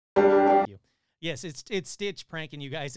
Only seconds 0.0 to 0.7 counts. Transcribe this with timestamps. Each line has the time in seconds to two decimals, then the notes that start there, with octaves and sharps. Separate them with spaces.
0.16 G3 D4 G4 F5
0.46 D4 G4 F5